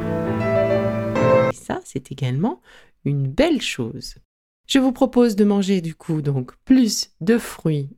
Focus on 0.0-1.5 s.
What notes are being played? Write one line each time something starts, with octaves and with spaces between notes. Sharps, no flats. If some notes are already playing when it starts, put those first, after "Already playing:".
Already playing: G2 E3 A3
A2 G3
E5
D5
A2 G3 D5
C3 E3 A3 C5
C5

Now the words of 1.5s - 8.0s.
ça, c'est également une belle chose. Je vous propose de manger du coup donc plus de fruits